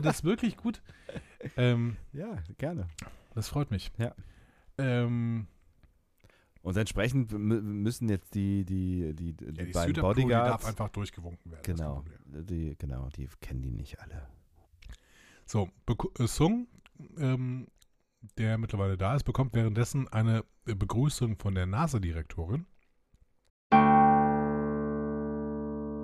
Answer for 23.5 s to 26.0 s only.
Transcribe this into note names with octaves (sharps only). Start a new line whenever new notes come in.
D2 G5 C#6